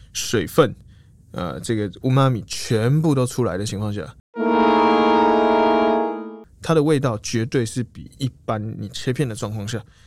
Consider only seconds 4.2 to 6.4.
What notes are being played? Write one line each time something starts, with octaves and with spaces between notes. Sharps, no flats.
A3 A#3 D#4 E4 G#4 A#4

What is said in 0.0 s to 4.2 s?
水分，呃，这个乌妈咪全部都出来的情况下。